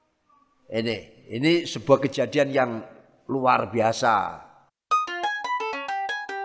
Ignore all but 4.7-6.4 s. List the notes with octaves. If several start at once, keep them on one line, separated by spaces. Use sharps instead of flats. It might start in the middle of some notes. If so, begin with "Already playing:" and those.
D#6
F4
G#5
B5
A4
C#4
G4
G#5
G4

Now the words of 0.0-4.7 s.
Ini ini sebuah kejadian yang luar biasa.